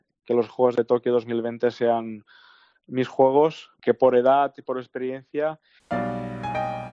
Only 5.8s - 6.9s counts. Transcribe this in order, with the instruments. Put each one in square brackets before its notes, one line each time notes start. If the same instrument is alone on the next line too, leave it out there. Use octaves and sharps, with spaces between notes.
[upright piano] B1 B2 G3 D5 F5
G#5
D#5 G5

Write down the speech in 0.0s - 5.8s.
los Juegos de Tokio 2020 sean mis juegos, que por edad y por experiencia